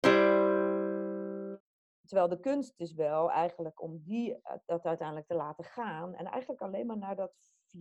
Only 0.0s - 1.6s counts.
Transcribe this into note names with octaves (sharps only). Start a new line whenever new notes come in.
G3 E4 C5